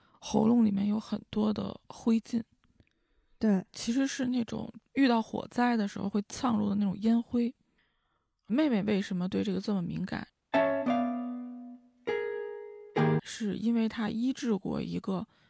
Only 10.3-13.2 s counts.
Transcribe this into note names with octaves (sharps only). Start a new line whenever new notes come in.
C#4 C#5 E5 A5
B3 D5 F5
G#4 A#4
D#3 A#3 G4 G#4 A#4